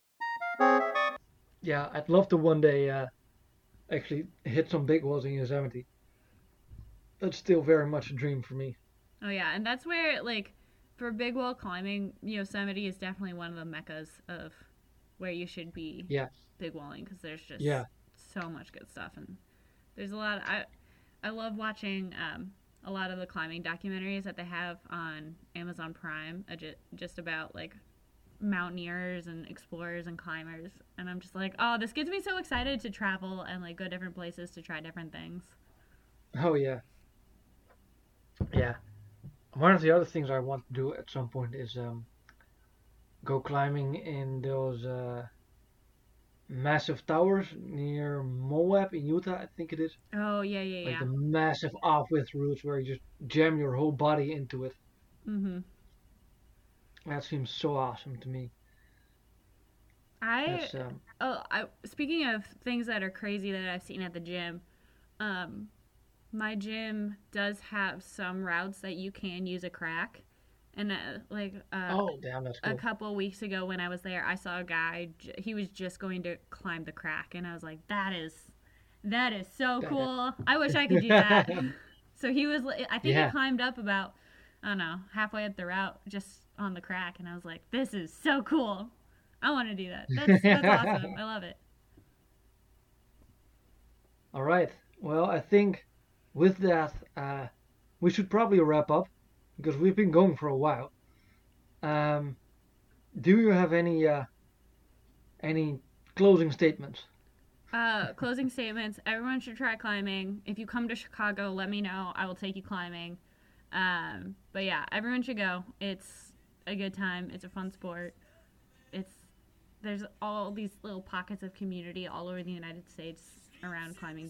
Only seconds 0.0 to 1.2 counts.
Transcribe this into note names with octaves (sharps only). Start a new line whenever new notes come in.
A#5
F5
C4 G#4 C#5
E5
D5 C#6 D#6